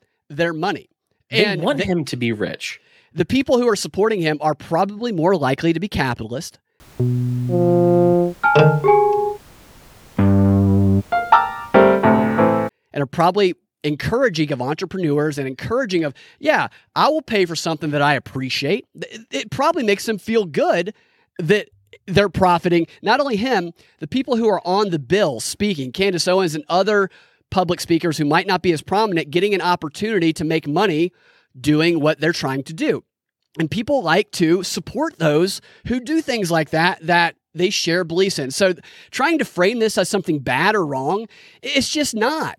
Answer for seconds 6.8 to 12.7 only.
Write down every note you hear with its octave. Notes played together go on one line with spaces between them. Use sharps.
B2
F3
G#5 A5 F6
D3 D#3
G4 G#4 G#5
G2
F5
G5 A5 A#5 D6 E6 F6
G3 A3 C4 G4 A#4
D2 A2 C3
A2 E3 C4